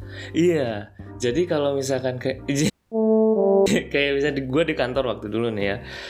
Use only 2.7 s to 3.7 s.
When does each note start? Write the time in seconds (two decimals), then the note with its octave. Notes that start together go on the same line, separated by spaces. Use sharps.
2.94 A3
3.36 G3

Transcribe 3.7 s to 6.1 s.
kayak misalnya di gue di kantor waktu dulu nih ya,